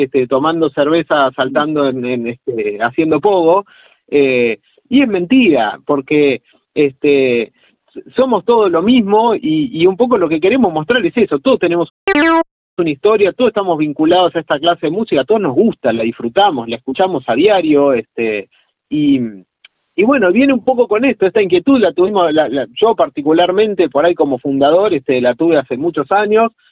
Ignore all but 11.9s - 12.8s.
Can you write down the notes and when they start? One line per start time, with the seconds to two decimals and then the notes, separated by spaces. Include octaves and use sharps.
12.07 G4
12.15 D4
12.22 E4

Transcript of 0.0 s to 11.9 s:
este, tomando cerveza, saltando en, en este, haciendo pogo, eh, y es mentira, porque este, somos todos lo mismo y, un poco lo que queremos mostrar es eso, todos tenemos